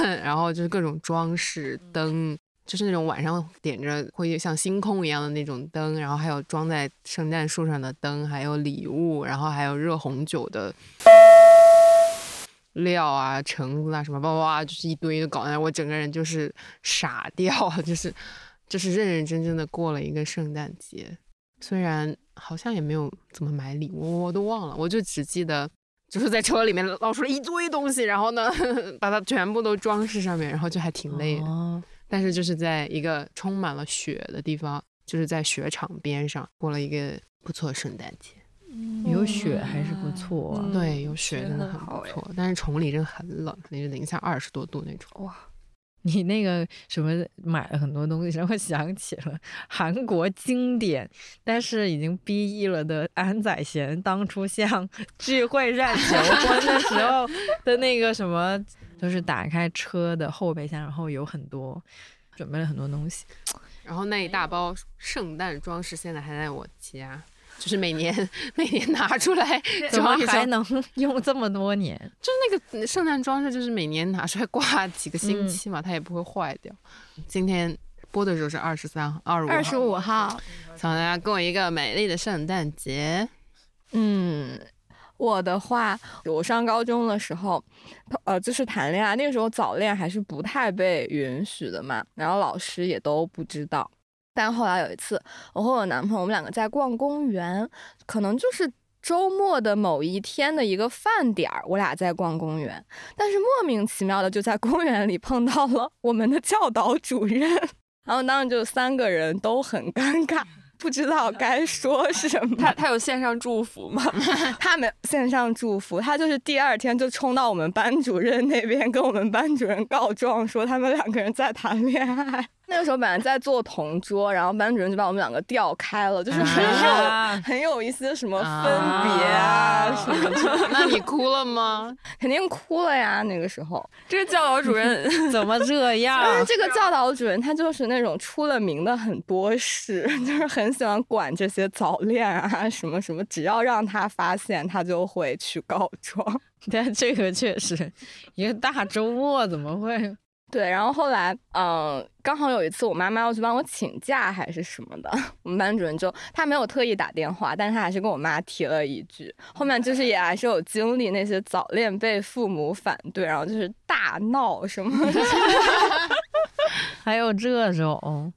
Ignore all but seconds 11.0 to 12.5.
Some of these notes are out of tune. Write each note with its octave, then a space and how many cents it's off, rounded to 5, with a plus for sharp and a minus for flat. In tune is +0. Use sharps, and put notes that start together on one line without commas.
E5 +25 C#6 +0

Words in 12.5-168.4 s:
料啊、橙子啊什么，哇哇，就是一堆的搞那，我整个人就是傻掉，就是就是认认真真的过了一个圣诞节。虽然好像也没有怎么买礼物，我都忘了，我就只记得就是在车里面捞出了一堆东西，然后呢把它全部都装饰上面，然后就还挺累的。但是就是在一个充满了雪的地方，就是在雪场边上过了一个不错的圣诞节。有雪还是不错啊。嗯对，有雪雪真的很不错，但是崇礼真的很冷，那是零下二十多度那种。哇，你那个什么买了很多东西，让我想起了韩国经典，但是已经 BE 了的安宰贤当初向 聚会上求婚的时候 的那个什么，就是打开车的后备箱，然后有很多准备了很多东西。然后那一大包圣诞装饰现在还在我家，就是每年每年拿出来怎么。还 能用这么多年？就是那个圣诞装饰，就是每年拿出来挂几个星期嘛，它也不会坏掉。今天播的时候是二十三、二十五、二十五号，希望大家过一个美丽的圣诞节。嗯，我的话，我上高中的时候，呃，就是谈恋爱，那个时候早恋还是不太被允许的嘛，然后老师也都不知道。但后来有一次，我和我男朋友，我们两个在逛公园，可能就是周末的某一天的一个饭点儿，我俩在逛公园，但是莫名其妙的就在公园里碰到了我们的教导主任，然后当时就三个人都很尴尬。不知道该说什么， 他他有线上祝福吗？他没有线上祝福，他就是第二天就冲到我们班主任那边，跟我们班主任告状说他们两个人在谈恋爱。那个时候本来在做同桌，然后班主任就把我们两个调开了，就是很有、啊很有一些什么分别啊、什么的， 那你哭了吗？肯定哭了呀。那个时候，这个教导主任 怎么这但样是？这个教导主任他就是那种出了名的很多事，就是很喜欢管这些早恋啊什么什么，只要让他发现，他就会去告状。但这个确实，一个大周末怎么会？对，然后后来，嗯、刚好有一次我妈妈要去帮我请假还是什么的，我们班主任就他没有特意打电话，但是他还是跟我妈提了一句。后面就是也还是有经历那些早恋被父母反对，然后就是大闹什么的。还有这种？